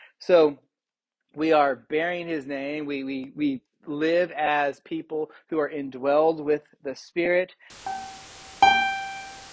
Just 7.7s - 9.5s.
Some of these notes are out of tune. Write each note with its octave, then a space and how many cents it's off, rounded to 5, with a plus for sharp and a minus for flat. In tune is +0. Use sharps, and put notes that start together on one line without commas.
G5 -35
G5 -10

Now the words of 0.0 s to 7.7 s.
So we are bearing His name. We we we live as people who are indwelled with the Spirit.